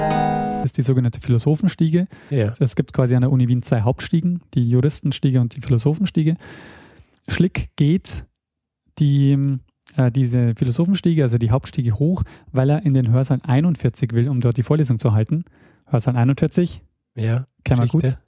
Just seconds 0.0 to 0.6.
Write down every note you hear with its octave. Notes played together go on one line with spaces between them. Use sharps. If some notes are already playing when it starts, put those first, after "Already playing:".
Already playing: D#3 G#3 G#4
B3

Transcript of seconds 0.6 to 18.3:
ist die sogenannte Philosophenstiege. Ja. Es gibt quasi an der Uni Wien zwei Hauptstiegen, die Juristenstiege und die Philosophenstiege. Schlick geht die, äh, diese Philosophenstiege, also die Hauptstiege hoch, weil er in den Hörsaal 41 will, um dort die Vorlesung zu halten. Hörsaal 41, Ja. kennen wir gut.